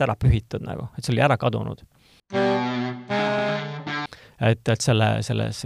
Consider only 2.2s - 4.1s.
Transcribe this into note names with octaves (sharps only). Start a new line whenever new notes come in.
B2 G3
C3 G#3
D3
C3
C3
D3
D3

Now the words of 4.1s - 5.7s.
et, et selle, selles,